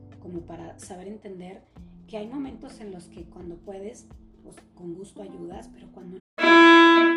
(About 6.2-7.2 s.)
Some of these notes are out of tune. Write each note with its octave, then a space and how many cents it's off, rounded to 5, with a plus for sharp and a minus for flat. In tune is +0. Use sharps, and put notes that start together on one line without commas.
E4 +20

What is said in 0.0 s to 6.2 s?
como para saber entender que hay momentos en los que cuando puedes, pues con gusto ayudas, pero cuando